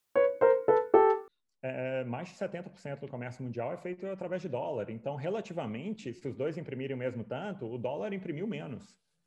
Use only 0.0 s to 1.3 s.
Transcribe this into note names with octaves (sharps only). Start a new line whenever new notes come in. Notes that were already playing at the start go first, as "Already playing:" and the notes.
B4 C#5
A#4 C5
A4 B4
G4 A4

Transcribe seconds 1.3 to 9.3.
é, mais de 70% do comércio mundial é feito através de dólar. Então, relativamente, se os dois imprimirem o mesmo tanto, o dólar imprimiu menos.